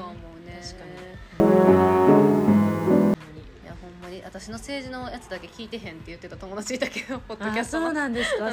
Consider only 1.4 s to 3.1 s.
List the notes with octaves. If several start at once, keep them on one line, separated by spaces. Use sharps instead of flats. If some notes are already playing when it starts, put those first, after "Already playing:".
Already playing: G#2 E3 F#3 G#3
F#2
D3 G#3
G#2 E3
F#3 B3 D4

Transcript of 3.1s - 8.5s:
いやほんまに私の政治のやつだけ聞いてへんって言ってた友達いたけど ポッドキャあそうストのなんですか、うん。